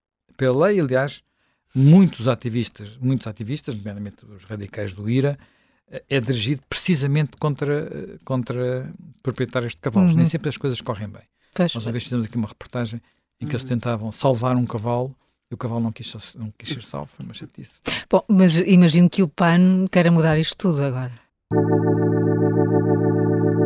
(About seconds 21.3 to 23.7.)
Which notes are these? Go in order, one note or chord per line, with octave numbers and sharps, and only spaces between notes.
A2 E3 D4 F#4 A4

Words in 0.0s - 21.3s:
pela lei, aliás, muitos ativistas, muitos ativistas, nomeadamente os radicais do IRA, é dirigido precisamente contra, contra proprietários de cavalos. Uhum. Nem sempre as coisas correm bem. Nós uma vez fizemos aqui uma reportagem em que uhum. eles tentavam salvar um cavalo e o cavalo não quis, não quis ser salvo, foi uma chatice. Bom, mas imagino que o PAN queira mudar isto tudo agora.